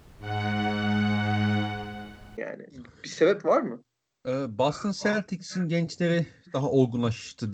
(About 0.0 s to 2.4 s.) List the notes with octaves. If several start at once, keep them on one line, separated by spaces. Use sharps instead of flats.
G#2 F#5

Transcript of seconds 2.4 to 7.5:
yani? Bir sebep var mı? Ee, Boston Celtics'in gençleri daha olgunlaştı